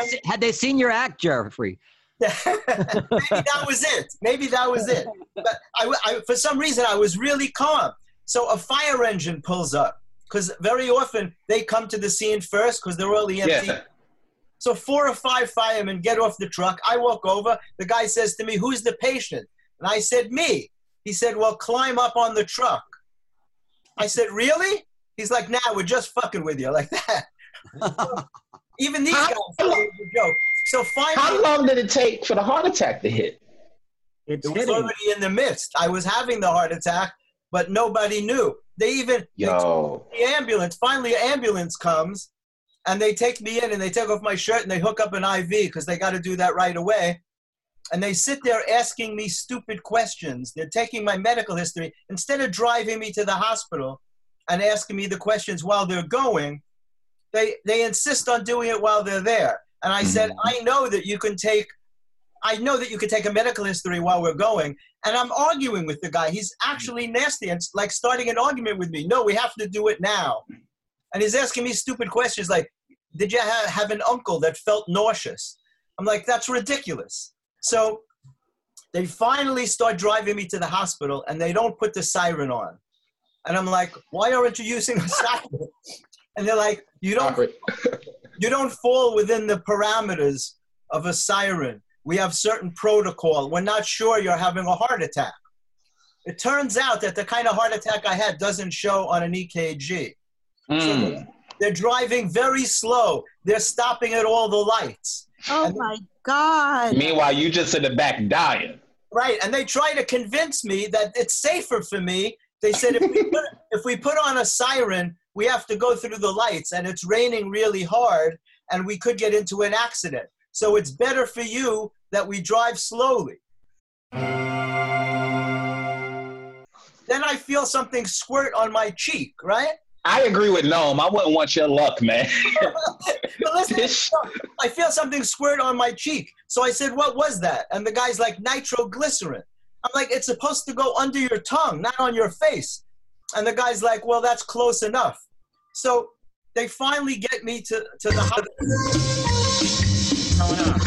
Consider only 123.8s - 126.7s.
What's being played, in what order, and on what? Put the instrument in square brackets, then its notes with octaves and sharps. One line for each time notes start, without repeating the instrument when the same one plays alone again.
[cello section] C3 F5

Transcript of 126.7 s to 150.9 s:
Then I feel something squirt on my cheek, right? I agree with Noam. I wouldn't want your luck, man. but listen, I feel something squirt on my cheek. So I said, What was that? And the guy's like, Nitroglycerin. I'm like, It's supposed to go under your tongue, not on your face. And the guy's like, Well, that's close enough. So they finally get me to, to the